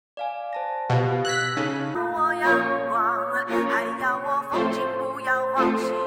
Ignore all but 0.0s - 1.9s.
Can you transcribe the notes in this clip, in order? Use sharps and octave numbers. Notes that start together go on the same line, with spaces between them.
D5 F5 G#5
C5 A5 A#6
B2 F4 G4 F5
E6 F#6 G#6 A#6 B6
C#3 D#4 A4